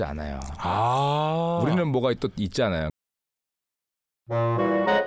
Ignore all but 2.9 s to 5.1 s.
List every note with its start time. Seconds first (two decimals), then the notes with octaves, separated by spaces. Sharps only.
4.30 A#2
4.58 A#2 E3 G3 F#4
4.87 F2 C#3 G#3 D#5 F#5 A#5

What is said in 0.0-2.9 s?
않아요 아. 우리는 뭐가 또 있잖아요